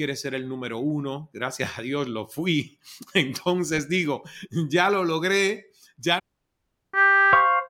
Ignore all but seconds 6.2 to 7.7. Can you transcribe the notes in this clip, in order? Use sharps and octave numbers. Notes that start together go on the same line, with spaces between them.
G4
C5 F5 C#6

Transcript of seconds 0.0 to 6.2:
quiere ser el número uno, gracias a Dios lo fui. Entonces digo, ya lo logré, ya